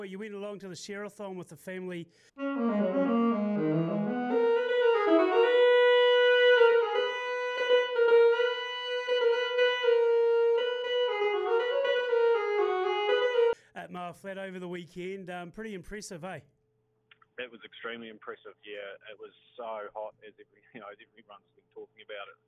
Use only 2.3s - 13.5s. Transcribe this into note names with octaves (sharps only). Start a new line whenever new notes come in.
C#4
A#3
G#3
F#3
C#4
A#3
G#3
D#3
E3
G#3
B3
A#4
B4
B4
A#4
G#4
E4
F#4
A#4
B4
A#4
A#4
G#4
B4
B4
B4
A#4
A#4
B4
B4
A#4
B4
B4
A#4
B4
B4
G#4
G#4
F#4
A#4
B4
C#5
B4
B4
A#4
G#4
F#4
G#4
B4
B4
A#4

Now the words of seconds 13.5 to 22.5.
at Moa Flat over the weekend. Um, pretty impressive, eh? It was extremely impressive. Yeah, it was so hot as every you know everyone's been talking about it.